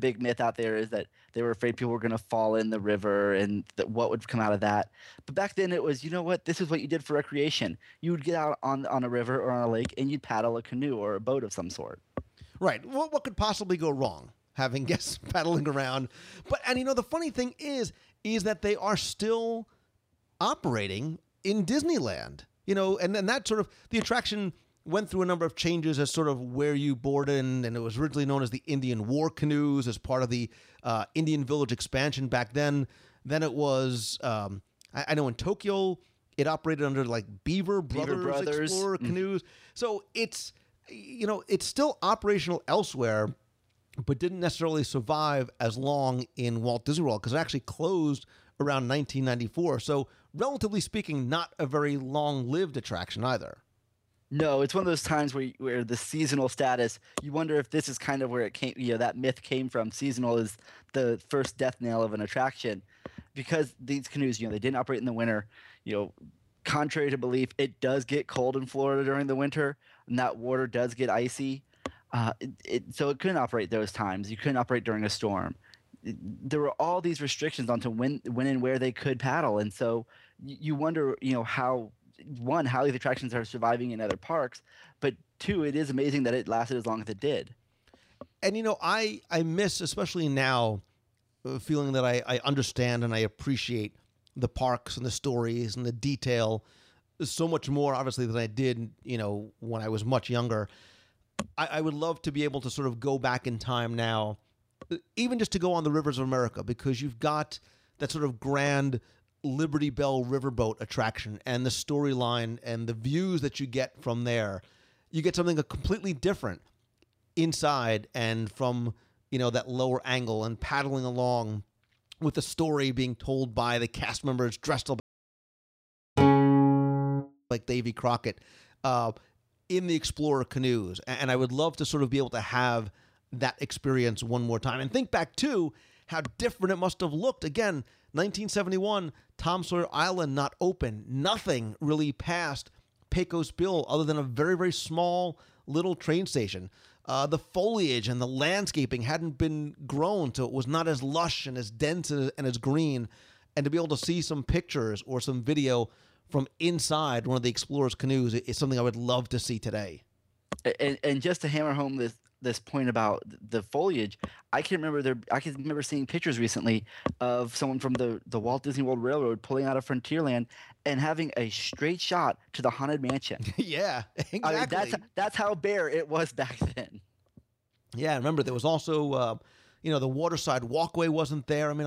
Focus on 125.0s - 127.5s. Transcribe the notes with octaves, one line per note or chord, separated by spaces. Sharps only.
C#3 C#4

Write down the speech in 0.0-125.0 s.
big myth out there is that they were afraid people were going to fall in the river and that what would come out of that. But back then it was, you know what, this is what you did for recreation. You would get out on on a river or on a lake and you'd paddle a canoe or a boat of some sort. Right. What, what could possibly go wrong? Having guests paddling around. But, and you know, the funny thing is, is that they are still operating in Disneyland. You know, and, and that sort of, the attraction went through a number of changes as sort of where you board in, and it was originally known as the Indian War Canoes as part of the uh, Indian Village expansion back then. Then it was, um, I, I know in Tokyo, it operated under like Beaver Brothers, Brothers. Explorer canoes. So it's, you know, it's still operational elsewhere, but didn't necessarily survive as long in Walt Disney World because it actually closed around 1994. So, relatively speaking, not a very long lived attraction either. No, it's one of those times where where the seasonal status. You wonder if this is kind of where it came. You know, that myth came from. Seasonal is the first death nail of an attraction, because these canoes, you know, they didn't operate in the winter. You know, contrary to belief, it does get cold in Florida during the winter, and that water does get icy. Uh, it, it, so it couldn't operate those times. You couldn't operate during a storm. It- there were all these restrictions onto when, when and where they could paddle, and so you wonder, you know, how one how these attractions are surviving in other parks, but two, it is amazing that it lasted as long as it did. and you know i i miss especially now uh, feeling that I, I understand and i appreciate the parks and the stories and the detail so much more obviously than i did you know when i was much younger I, I would love to be able to sort of go back in time now uh, even just to go on the rivers of america because you've got that sort of grand liberty bell riverboat attraction and the storyline and the views that you get from there you get something completely different inside and from you know that lower angle and paddling along with the story being told by the cast members dressed up